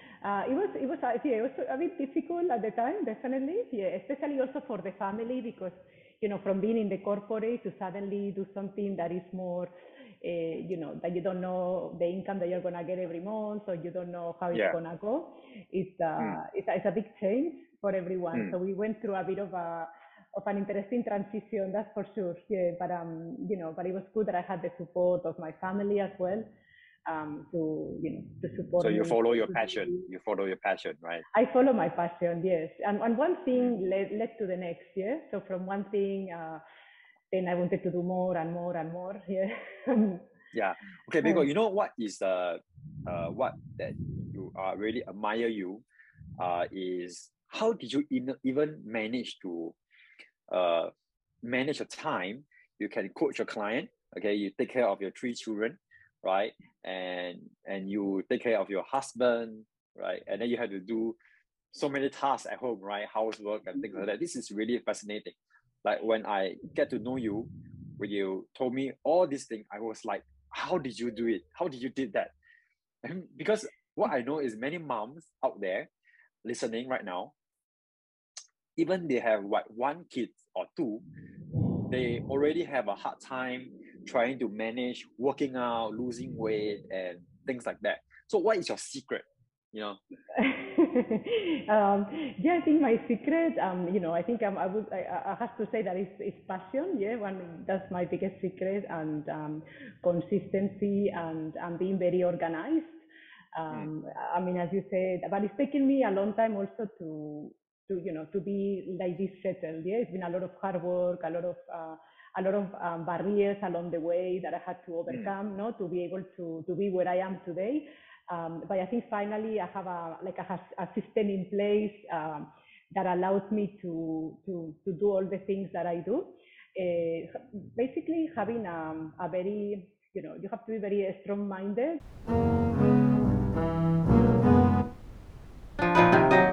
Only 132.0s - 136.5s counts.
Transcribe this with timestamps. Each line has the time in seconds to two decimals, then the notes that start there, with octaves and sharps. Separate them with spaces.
132.27 F#1 E2 A#3
132.76 C#3 G#3 B3
133.21 B1 G2
133.56 E3
134.05 C#2 G2 B2 F#3 A#3
134.40 F#1 G#3 B3
135.79 F3 D4
135.95 A#2 F3 D#4 B4
136.12 C3 D#3 A#3
136.31 F#3 D#4 G4 D#5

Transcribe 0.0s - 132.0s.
Uh, it was it was uh, yeah, it was a bit difficult at the time, definitely. Yeah, especially also for the family because you know from being in the corporate to suddenly do something that is more. Uh, you know that you don't know the income that you're gonna get every month, so you don't know how it's yeah. gonna go. It's uh, mm. it's, it's a big change for everyone. Mm. So we went through a bit of a of an interesting transition, that's for sure. Yeah, but um, you know, but it was good that I had the support of my family as well. Um, to you know to support. So you follow your passion. You follow your passion, right? I follow my passion, yes. And and one thing led led to the next, yeah. So from one thing, uh, then I wanted to do more and more and more, yeah. yeah. Okay, because you know what is the uh, uh, what that you uh, really admire you, uh, is how did you in, even manage to uh, manage your time. You can coach your client. Okay, you take care of your three children, right? And and you take care of your husband, right? And then you have to do so many tasks at home, right? Housework and things like that. This is really fascinating. Like when I get to know you, when you told me all these things, I was like, how did you do it? How did you did that? And because what I know is many moms out there listening right now, even they have what one kid or two, they already have a hard time trying to manage working out, losing weight, and things like that. So, what is your secret? You know. um, yeah, I think my secret, um, you know, I think um, I would, I, I have to say that it's, it's passion. Yeah, one that's my biggest secret, and um, consistency, and and being very organized. Um, mm. I mean, as you said, but it's taken me a long time also to to you know to be like this settled. Yeah, it's been a lot of hard work, a lot of uh, a lot of um, barriers along the way that I had to mm. overcome, mm. no, to be able to to be where I am today. Um, but I think finally I have a like a, a system in place um, that allows me to to to do all the things that I do. Uh, basically, having um, a very you know you have to be very strong-minded.